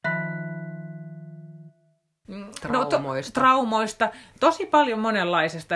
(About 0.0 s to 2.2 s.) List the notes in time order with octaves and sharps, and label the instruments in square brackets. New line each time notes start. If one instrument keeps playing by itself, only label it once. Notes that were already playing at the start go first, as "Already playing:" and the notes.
[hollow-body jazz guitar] D#3 F3 B5 [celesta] E5 F#6 B6